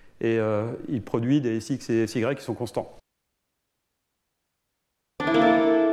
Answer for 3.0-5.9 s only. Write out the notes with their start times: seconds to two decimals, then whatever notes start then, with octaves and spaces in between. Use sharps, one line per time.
5.20 D4
5.27 E4
5.34 A#3
5.42 A4